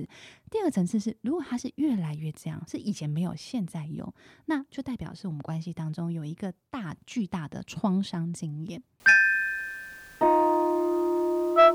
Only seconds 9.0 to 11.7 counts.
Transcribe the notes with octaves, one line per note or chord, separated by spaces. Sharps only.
G6 A6 D#7
D#4 F4
E5